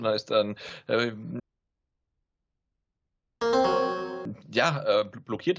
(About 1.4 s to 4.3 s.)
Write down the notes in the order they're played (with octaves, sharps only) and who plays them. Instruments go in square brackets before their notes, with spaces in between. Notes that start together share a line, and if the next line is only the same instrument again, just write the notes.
[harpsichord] A#3
C4
F#3